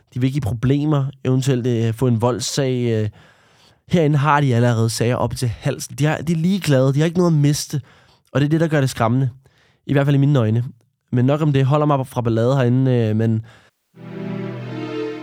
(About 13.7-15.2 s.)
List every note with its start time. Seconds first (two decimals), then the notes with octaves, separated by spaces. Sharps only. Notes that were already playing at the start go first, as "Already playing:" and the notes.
13.93 B2 E3 G3
14.51 D#4 F4 A4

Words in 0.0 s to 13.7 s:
de vil ikke give problemer, eventuelt øh, få en voldssag. øh, herinde har de allerede sager op til halsen. De, har, de er ligeglade, de har ikke noget at miste, og det er det, der gør det skræmmende. I hvert fald i mine øjne. Men nok om det holder mig fra ballade herinde, øh, men